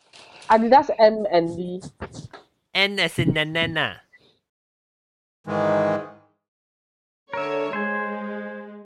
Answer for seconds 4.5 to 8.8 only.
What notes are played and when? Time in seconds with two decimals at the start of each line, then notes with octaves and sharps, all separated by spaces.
5.47 G#2 D#3 E3 G#3
7.33 D3 A#4 C#5 E5
7.73 G#3 C5 G#5